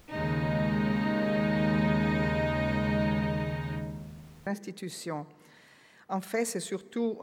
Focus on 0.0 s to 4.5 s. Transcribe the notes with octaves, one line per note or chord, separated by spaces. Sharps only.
D#2 C#3 G#3 D#4